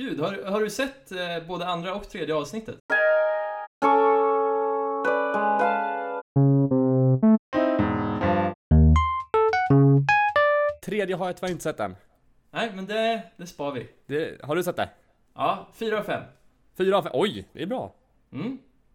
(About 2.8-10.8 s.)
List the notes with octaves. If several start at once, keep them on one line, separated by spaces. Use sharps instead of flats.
A#4 D#5 G5 G#5
C#4 A4 C#6 D6
B4 D5
G#3
B4 F5 A5
C#3
C3
A3
C4 D#4 E4
E1 G#2
G2 F3
D#2
C6
A4
F#5
C#3
G#5
D5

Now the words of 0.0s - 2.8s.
Gud, har, har du sett eh, både andra och tredje avsnittet?